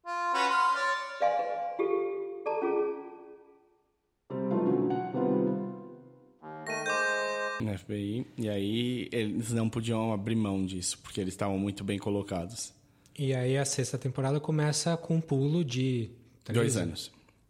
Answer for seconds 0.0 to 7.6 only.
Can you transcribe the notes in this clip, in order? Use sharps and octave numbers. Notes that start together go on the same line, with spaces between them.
F4
C#4 F#4 B4
C6 F6
C#5 D5
B4 D5 F5 G#5 C6
B4
F4 G4 A4
A4 D5 A5 A#5
C#4 F4 G#4
C3 G3 C4
F#2 E3 F3 A3 D#4 F4
B2 D3 F#3 C#4
F#5
C3 D#3 G3 B3 C4 F4
D#2
D#3 A3 A#6 D#7
G#3 C5 D6 G6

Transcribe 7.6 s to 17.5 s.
no FBI. E aí eles não podiam abrir mão disso, porque eles estavam muito bem colocados. E aí a sexta temporada começa com um pulo de... três Dois anos.